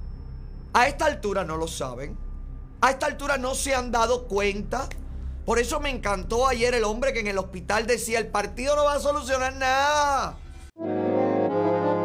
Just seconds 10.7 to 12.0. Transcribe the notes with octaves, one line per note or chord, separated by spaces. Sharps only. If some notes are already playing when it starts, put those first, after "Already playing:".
G#2 D#3 F#3 A#3 E4
D#4
C#4
B3
C4
G#2 F3 G#3 C#4
E4
D#4
D4